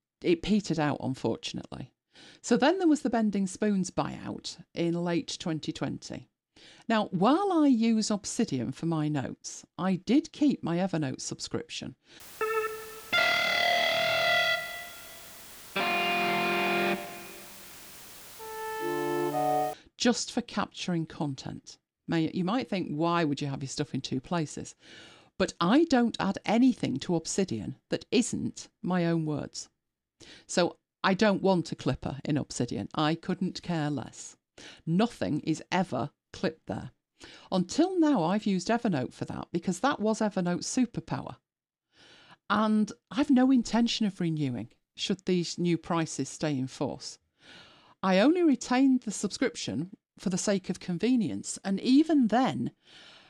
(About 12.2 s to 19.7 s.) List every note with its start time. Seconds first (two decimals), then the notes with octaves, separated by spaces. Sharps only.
12.41 A4
13.13 E5 F5
15.76 G3 F4
18.42 A4
18.81 D3 F4
19.32 D#5 F#5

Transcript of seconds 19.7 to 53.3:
just for capturing content. You might think, why would you have your stuff in two places? But I don't add anything to Obsidian that isn't my own words. So I don't want a clipper in Obsidian. I couldn't care less. Nothing is ever clipped there. Until now, I've used Evernote for that because that was Evernote's superpower. And I've no intention of renewing should these new prices stay in force. I only retained the subscription for the sake of convenience, and even then,